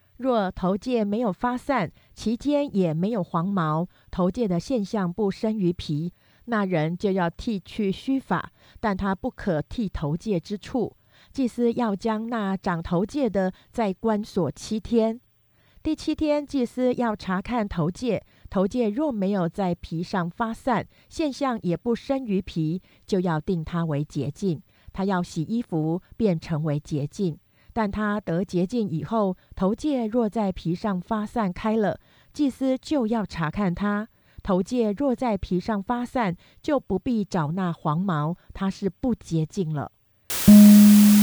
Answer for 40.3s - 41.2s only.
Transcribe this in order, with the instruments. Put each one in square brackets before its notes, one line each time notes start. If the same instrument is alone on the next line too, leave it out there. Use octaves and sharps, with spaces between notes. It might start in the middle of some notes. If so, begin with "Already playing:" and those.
[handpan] G#3